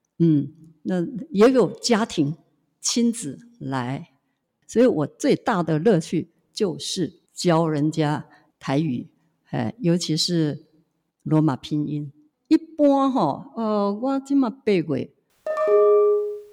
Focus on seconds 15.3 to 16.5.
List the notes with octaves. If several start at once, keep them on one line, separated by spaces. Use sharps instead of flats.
D#5
D6
G#4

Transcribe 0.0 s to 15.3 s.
嗯，那也有家庭亲子来，所以我最大的乐趣就是教人家台语，哎，尤其是罗马拼音。一般哈，呃，我今嘛八月，